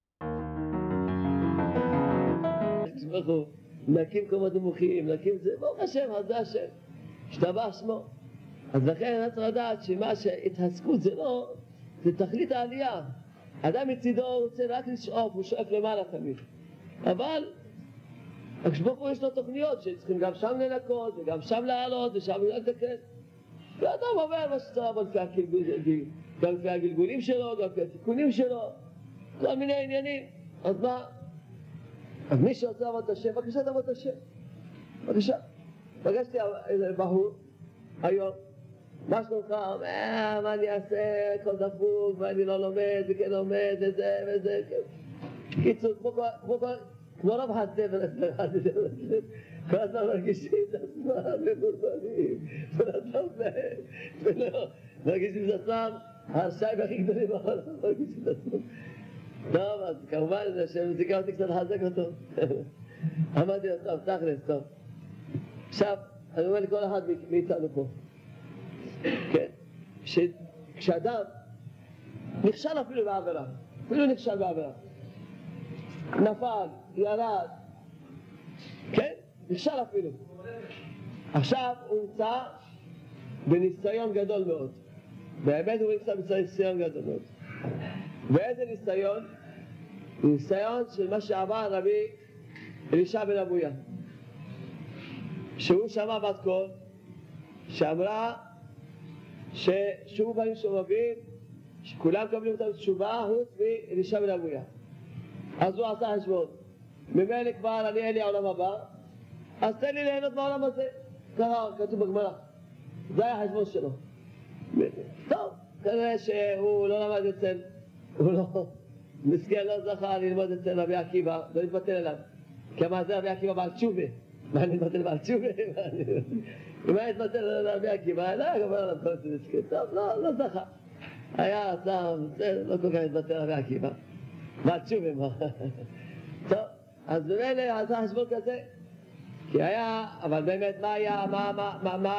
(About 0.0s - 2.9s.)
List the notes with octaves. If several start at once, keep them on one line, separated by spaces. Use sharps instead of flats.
D#2
D#2
D#3
F#3
F#2
F#2
C#3
E3
F2
B3
C#3
F#3
E3
E4
G#3